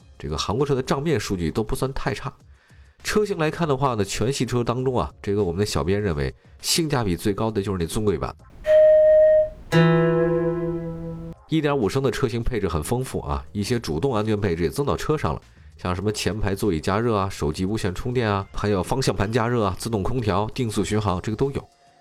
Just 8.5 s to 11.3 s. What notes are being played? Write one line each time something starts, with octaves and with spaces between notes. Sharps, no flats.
D#5
E3 F4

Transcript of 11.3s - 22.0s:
一点五升的车型配置很丰富啊，一些主动安全配置也增到车上了，像什么前排座椅加热啊、手机无线充电啊，还有方向盘加热啊、自动空调、定速巡航，这个都有。